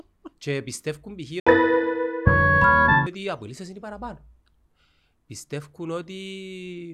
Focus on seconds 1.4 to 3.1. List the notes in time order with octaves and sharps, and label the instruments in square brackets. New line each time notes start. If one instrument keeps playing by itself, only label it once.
[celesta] E4 A#4 [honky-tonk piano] B4 A6 A#6
[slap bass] F2 D3 G3 [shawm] C#5
[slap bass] D#2 G3 [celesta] B5 F6
[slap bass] C#3 E3 A#3 [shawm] A5